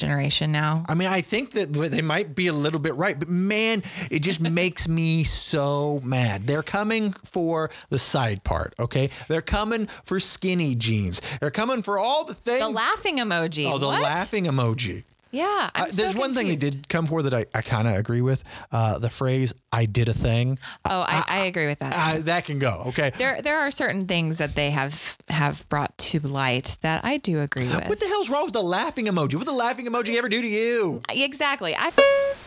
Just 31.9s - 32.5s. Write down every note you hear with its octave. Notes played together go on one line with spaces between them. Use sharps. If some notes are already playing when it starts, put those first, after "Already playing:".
C#5